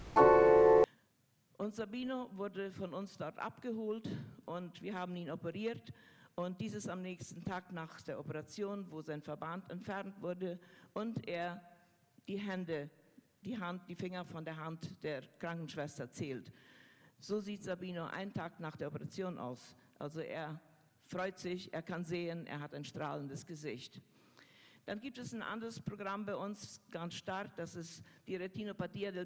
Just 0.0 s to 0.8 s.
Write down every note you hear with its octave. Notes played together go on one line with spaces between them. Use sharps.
D3 F3 F#4 A4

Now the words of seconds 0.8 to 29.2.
Und Sabino wurde von uns dort abgeholt und wir haben ihn operiert. Und dieses am nächsten Tag nach der Operation, wo sein Verband entfernt wurde und er die Hände, die Hand, die Finger von der Hand der Krankenschwester zählt. So sieht Sabino einen Tag nach der Operation aus. Also er freut sich, er kann sehen, er hat ein strahlendes Gesicht. Dann gibt es ein anderes Programm bei uns, ganz stark, das ist die Retinopathia del